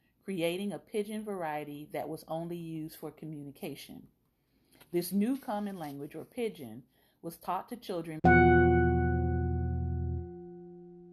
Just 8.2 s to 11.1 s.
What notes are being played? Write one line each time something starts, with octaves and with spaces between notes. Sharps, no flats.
E2 B2 F3 F#5